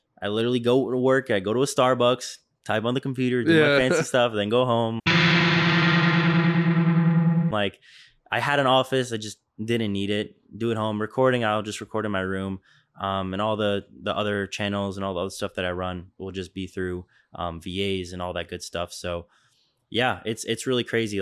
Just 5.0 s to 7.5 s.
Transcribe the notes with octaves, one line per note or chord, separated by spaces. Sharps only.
E3 F3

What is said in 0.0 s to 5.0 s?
I literally go to work. I go to a Starbucks, type on the computer, do Yeah. my fancy stuff, then go home.